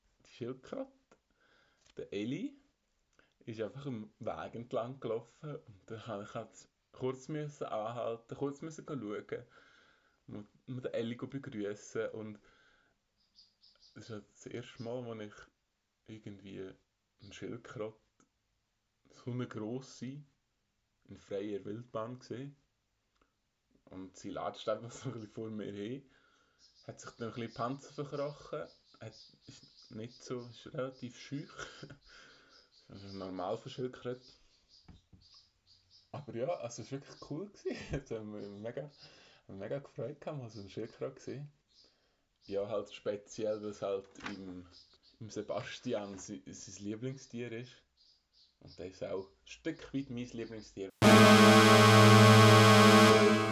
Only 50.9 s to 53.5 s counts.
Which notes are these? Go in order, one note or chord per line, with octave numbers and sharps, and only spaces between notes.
A2 G#3 A3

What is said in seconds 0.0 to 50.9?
die Schildkröte, der Eli, ist einfach am Weg entlang gelaufen und dann habe ich halt kurz müssen anhalten, kurz müssen schauen und den Eli begrüßen und das ist halt das erste Mal, wo ich irgendwie eine Schildkröte so eine grosse in freier Wildbahn gesehen und sie latscht einfach so ein bisschen vor mir hin. Hat sich dann ein bisschen Panzer verkrochen. Hat, ist nicht so, ist relativ schüch. also normal verschildert. Aber ja, also es war wirklich cool. Jetzt haben wir mega, mega gefreut, gehabt, mal so einen Schildkröte gesehen. Ja, halt speziell, weil es halt im, im Sebastian sein, sein Lieblingstier ist. Und das ist auch ein Stück weit mein Lieblingstier,